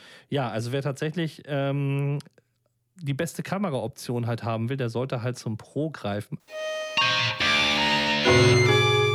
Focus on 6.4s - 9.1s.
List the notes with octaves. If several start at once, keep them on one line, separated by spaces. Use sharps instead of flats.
D#5
C5 A#5 C#6
D2 D6 D7
A#5
F2 A2 C3 F#4 B4 C7
G#4 D6